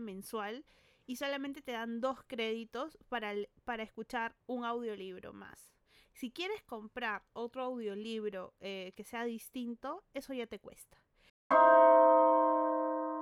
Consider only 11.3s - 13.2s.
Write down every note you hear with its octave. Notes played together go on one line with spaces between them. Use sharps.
D#4 C5 E5 C#6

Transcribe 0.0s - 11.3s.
mensual, y solamente te dan dos créditos para, para escuchar un audiolibro más. Si quieres comprar otro audiolibro eh, que sea distinto, eso ya te cuesta.